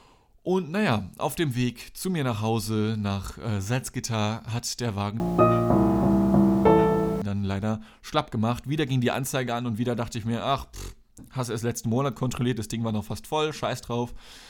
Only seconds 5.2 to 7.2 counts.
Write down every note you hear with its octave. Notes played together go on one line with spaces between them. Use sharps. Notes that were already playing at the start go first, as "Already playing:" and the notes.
Already playing: A#1
A#2 D#5 D#6
C2
C2
C2
A1 A4 A5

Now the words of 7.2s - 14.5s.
dann leider schlapp gemacht. Wieder ging die Anzeige an und wieder dachte ich mir, ach, pff, hast erst letzten Monat kontrolliert, das Ding war noch fast voll, scheiß drauf.